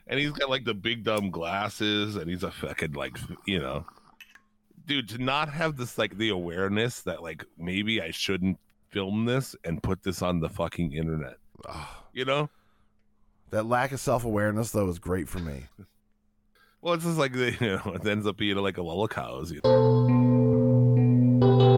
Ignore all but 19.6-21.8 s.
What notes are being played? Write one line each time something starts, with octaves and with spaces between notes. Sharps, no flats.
B2 A4 C5
B3
B2
B3
B2 G4 B4
G4